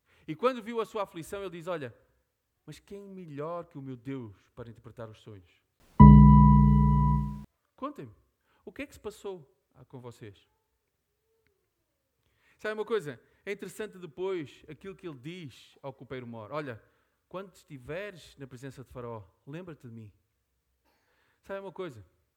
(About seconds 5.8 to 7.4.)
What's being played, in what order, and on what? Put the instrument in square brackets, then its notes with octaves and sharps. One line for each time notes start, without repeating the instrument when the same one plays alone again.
[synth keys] B1 D3 G#3 B5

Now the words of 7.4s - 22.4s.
Contem-me, o que é que se passou com vocês? Sabe uma coisa? É interessante depois aquilo que ele diz ao copeiro mor: Olha, quando estiveres na presença de Faraó, lembra-te de mim. Sabe uma coisa?